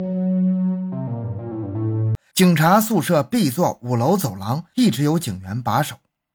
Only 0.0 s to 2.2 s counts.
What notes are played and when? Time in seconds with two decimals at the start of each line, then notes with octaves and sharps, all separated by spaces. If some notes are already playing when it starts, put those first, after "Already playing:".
Already playing: F#3
0.92 C3
1.07 A#2
1.23 G2
1.39 A#2
1.51 A2
1.63 G2
1.75 A2